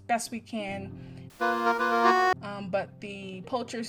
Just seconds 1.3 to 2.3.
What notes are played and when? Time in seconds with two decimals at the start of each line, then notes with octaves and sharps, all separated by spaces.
1.40 A#3 F4 B4
1.66 A#4
1.79 A#3 F4 B4
1.91 A#4
2.04 F#4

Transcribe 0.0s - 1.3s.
best we can